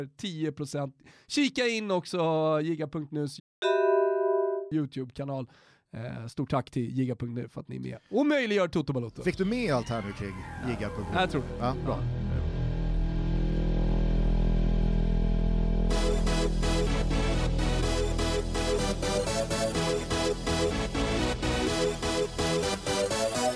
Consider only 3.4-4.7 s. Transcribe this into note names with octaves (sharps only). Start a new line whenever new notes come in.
F#4 G4 D#5 E5 B5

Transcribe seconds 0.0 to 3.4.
10%. Kika in också Jiggar.nus